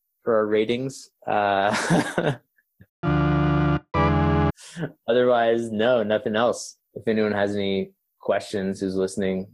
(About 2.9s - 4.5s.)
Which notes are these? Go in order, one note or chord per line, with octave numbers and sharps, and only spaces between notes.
D2 D3 F3
E2 D3 G#3 B4 D5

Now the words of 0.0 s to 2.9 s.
for our ratings. Uh,